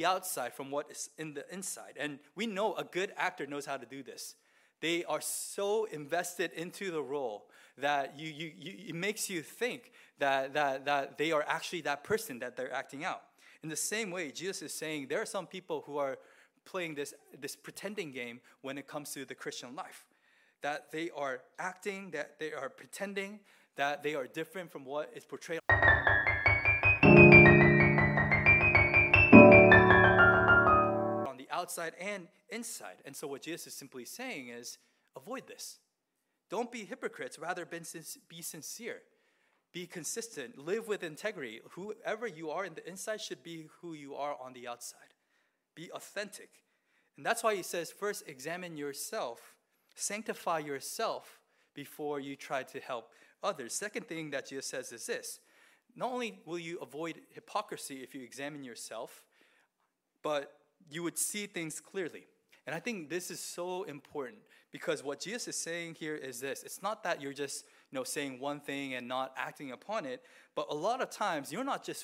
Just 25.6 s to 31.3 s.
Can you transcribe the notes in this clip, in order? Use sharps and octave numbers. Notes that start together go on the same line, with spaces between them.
A#6
A#6
A6
G#6
C7
C#7
D7
D#7
D3 F3 G#3 E7
D#7
D7
A#6
B6
C#7
B6
A#6
C7
D7
D#7
C#7
D7
E7
A2 F#3 A3 D4 D#7
D7
A6
G#6
G6
F6
F6
F6
D#6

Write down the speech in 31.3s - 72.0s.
on the outside and inside. And so, what Jesus is simply saying is avoid this. Don't be hypocrites, rather, be sincere. Be consistent. Live with integrity. Whoever you are in the inside should be who you are on the outside. Be authentic. And that's why he says, first examine yourself, sanctify yourself before you try to help others. Second thing that Jesus says is this not only will you avoid hypocrisy if you examine yourself, but you would see things clearly. And I think this is so important because what Jesus is saying here is this it's not that you're just know, saying one thing and not acting upon it, but a lot of times you're not just